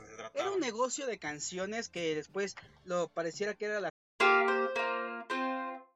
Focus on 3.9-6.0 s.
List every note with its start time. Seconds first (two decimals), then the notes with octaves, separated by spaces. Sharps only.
4.20 A#3 F4 G4 F5
4.48 C5
4.76 A#3 F4
5.30 C4 F4 C5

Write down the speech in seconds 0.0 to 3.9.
se trataba. Era un negocio de canciones que después lo pareciera que era la